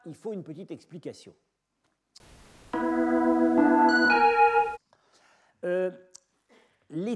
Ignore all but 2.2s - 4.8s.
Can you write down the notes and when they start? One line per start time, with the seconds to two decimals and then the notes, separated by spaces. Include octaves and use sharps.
2.74 B3 E4
3.58 D4
3.89 F#6
4.10 A#4 G#5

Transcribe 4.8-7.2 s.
Euh, les